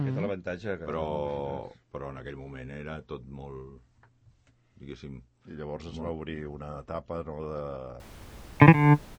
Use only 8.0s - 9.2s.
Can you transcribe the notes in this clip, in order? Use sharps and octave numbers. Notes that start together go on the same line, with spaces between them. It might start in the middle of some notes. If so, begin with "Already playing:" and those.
D3
E3
D3